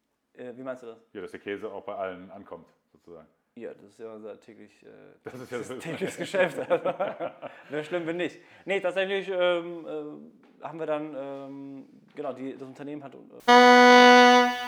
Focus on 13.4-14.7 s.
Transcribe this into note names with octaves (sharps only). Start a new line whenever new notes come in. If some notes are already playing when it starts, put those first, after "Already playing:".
B3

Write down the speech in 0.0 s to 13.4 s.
Äh, wie meinst du das? Ja, dass der Käse auch bei allen ankommt, sozusagen. Ja, das ist ja unser täglich, äh, das ist ja das tägliches Geschäft. Wäre schlimm, wenn nicht. Nee, tatsächlich ähm, äh, haben wir dann, ähm, genau, die, das Unternehmen hat äh,